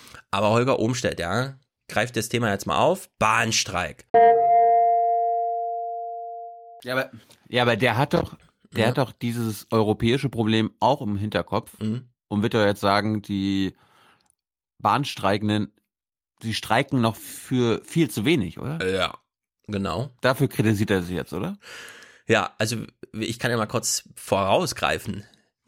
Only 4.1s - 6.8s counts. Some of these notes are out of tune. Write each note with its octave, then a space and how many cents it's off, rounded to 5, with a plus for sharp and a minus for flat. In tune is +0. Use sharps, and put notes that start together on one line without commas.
A#4 -25 F5 +0